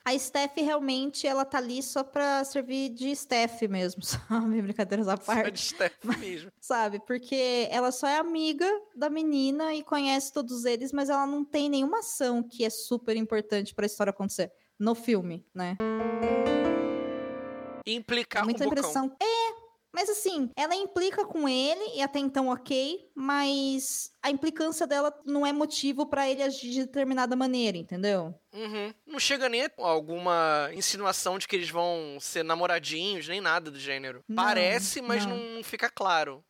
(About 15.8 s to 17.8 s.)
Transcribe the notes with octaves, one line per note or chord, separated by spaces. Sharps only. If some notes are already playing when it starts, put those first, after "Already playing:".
Already playing: A3
A#3
A#3
C4
D4
E4